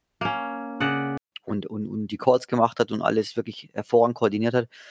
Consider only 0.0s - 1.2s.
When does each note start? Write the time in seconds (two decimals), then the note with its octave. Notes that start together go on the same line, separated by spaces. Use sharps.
0.21 A#3 C#4
0.80 C#3 D5 F#5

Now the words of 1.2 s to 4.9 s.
und, und, und die Calls gemacht hat und alles wirklich hervorragend koordiniert hat,